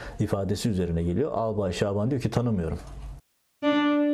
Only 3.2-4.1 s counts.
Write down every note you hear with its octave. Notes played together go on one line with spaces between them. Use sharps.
D4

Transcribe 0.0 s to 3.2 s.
ifadesi üzerine geliyor. Albay Şaban diyor ki tanımıyorum.